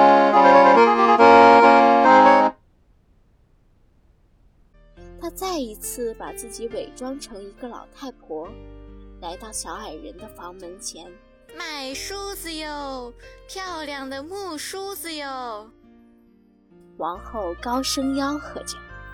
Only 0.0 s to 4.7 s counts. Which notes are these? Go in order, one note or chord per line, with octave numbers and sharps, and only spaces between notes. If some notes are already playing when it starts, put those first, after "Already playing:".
Already playing: G#3 C#4 F4
G3 C#4 F4 G#4
C5
C#5
C5
A#3 F4 A#4
G#4
G4
G#4
A#3 C#4 F4 A#4
A#3 C#4 F4
G#3 C4 D#4 C5
C#5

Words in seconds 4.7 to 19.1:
她再一次把自己伪装成一个老太婆，来到小矮人的房门前，卖梳子哟，漂亮的木梳子哟！王后高声吆喝着。